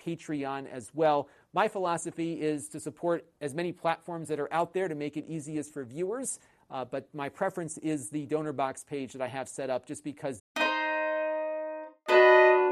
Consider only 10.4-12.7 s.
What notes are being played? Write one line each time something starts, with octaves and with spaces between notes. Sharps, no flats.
D#4 C5
D4 F#4 B4 D#5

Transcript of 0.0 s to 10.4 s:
Patreon as well. My philosophy is to support as many platforms that are out there to make it easiest for viewers. Uh, but my preference is the Donorbox page that I have set up just because